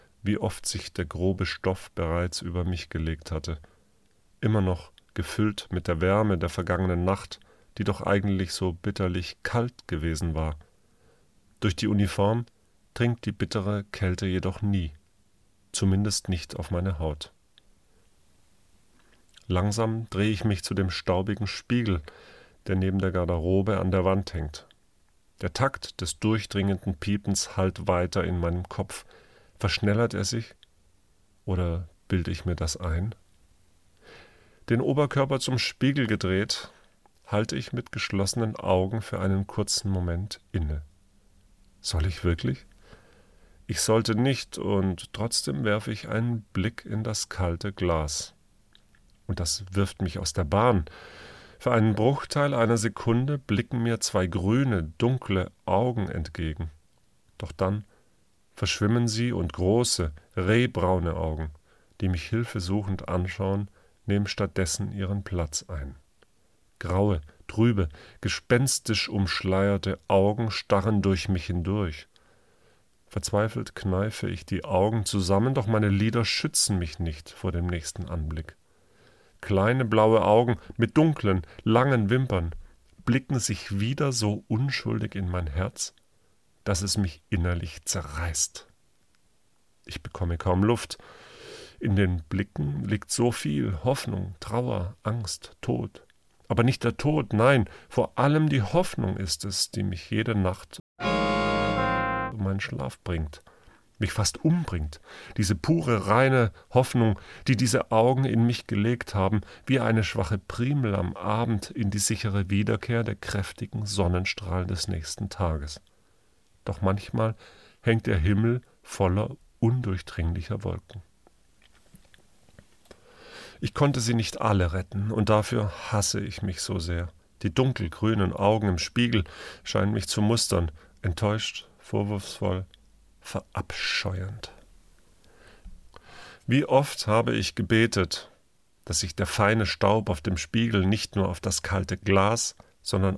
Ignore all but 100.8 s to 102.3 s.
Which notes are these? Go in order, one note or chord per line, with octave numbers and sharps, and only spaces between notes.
A1 D#3 F3 G#3 C#5 F5
C4